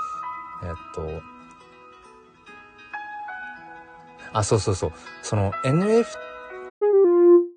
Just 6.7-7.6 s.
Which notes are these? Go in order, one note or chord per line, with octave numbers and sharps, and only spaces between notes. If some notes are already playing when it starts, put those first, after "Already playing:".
G#4
G4
F4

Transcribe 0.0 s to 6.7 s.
えっと、あ、そうそうそう。その NFT、